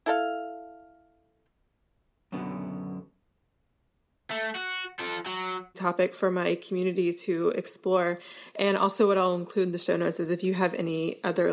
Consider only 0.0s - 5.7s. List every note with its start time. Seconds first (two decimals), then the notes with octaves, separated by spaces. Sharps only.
0.06 E4 A4 F5
2.32 F#2 B2 D3 B3
4.31 A3
4.56 F#4
5.00 F3 A4
5.26 F#3